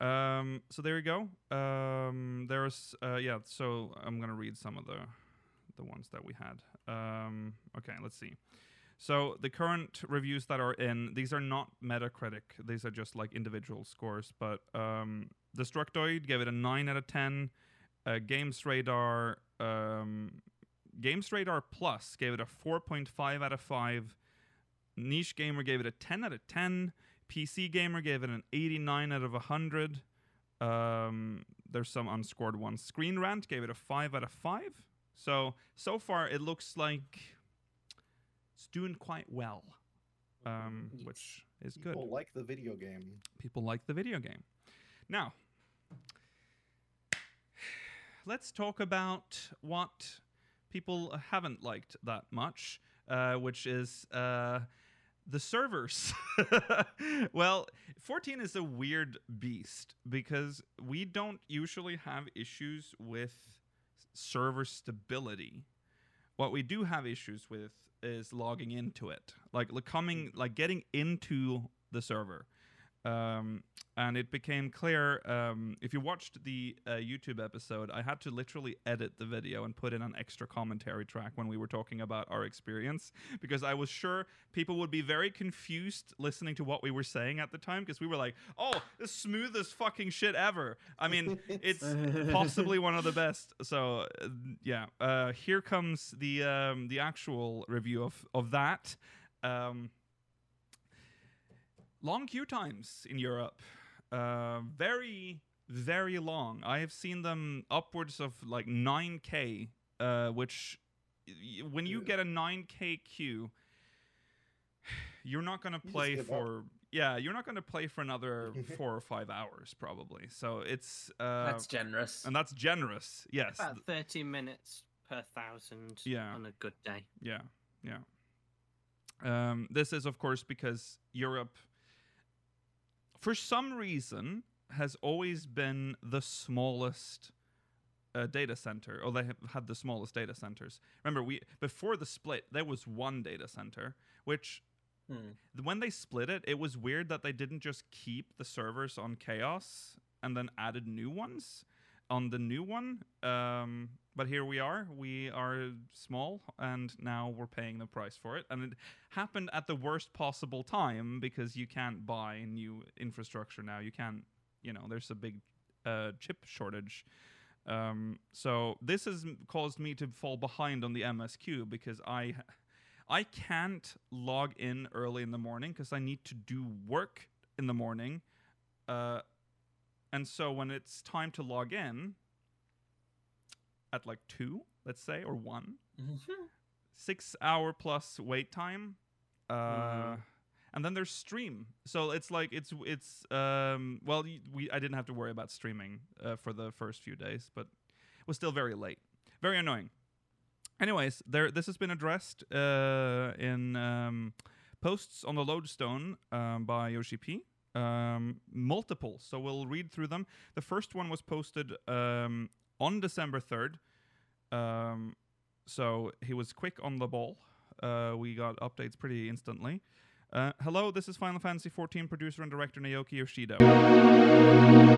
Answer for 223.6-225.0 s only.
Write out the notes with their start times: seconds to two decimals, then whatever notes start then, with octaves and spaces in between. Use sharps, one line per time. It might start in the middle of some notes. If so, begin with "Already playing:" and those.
Already playing: B2 A#3 D#4 F#4
224.05 D#4 F#4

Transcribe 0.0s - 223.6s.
Um, so there you go. Um, there's uh, yeah. So I'm gonna read some of the the ones that we had. Um, okay, let's see. So the current reviews that are in these are not Metacritic. These are just like individual scores. But um, Destructoid gave it a nine out of ten. Uh, Games Radar, um, Games Radar Plus gave it a four point five out of five. Niche Gamer gave it a 10 out of 10. PC Gamer gave it an 89 out of 100. Um, there's some unscored ones. Screen Rant gave it a 5 out of 5. So, so far, it looks like it's doing quite well, um, which is good. People like the video game. People like the video game. Now, let's talk about what people haven't liked that much, uh, which is uh, the servers. well, 14 is a weird beast because we don't usually have issues with server stability. What we do have issues with is logging into it, like coming, like getting into the server. Um, and it became clear um, if you watched the uh, YouTube episode, I had to literally edit the video and put in an extra commentary track when we were talking about our experience because I was sure people would be very confused listening to what we were saying at the time because we were like, "Oh, the smoothest fucking shit ever." I mean, it's possibly one of the best. So uh, yeah, uh, here comes the um, the actual review of of that. Um, long queue times in Europe. Uh, very, very long. I have seen them upwards of like 9k, uh, which when you get a 9k queue, you're not going to play give up. for. Yeah, you're not going to play for another four or five hours probably. So it's uh, That's generous. and that's generous. Yes, About 30 minutes per thousand Yeah. on a good day. Yeah, yeah. Um, this is, of course, because Europe, for some reason, has always been the smallest uh, data center, or they have had the smallest data centers. Remember, we before the split, there was one data center, which Hmm. when they split it, it was weird that they didn't just keep the servers on Chaos and then added new ones on the new one. Um, but here we are. We are small, and now we're paying the price for it. And it happened at the worst possible time because you can't buy new infrastructure now. You can't, you know, there's a big uh, chip shortage. Um, so this has caused me to fall behind on the MSQ because I I can't log in early in the morning because I need to do work in the morning. Uh, and so when it's time to log in at like two, let's say, or one, six hour plus wait time. Uh, And then there's stream, so it's like it's it's um well we I didn't have to worry about streaming uh, for the first few days, but it was still very late, very annoying. Anyways, there this has been addressed uh, in um, posts on the Lodestone um, by Yoshi P. Um, multiple, so we'll read through them. The first one was posted um, on December third, um, so he was quick on the ball. Uh, we got updates pretty instantly. Uh, hello, this is Final Fantasy XIV producer and director Naoki Yoshida.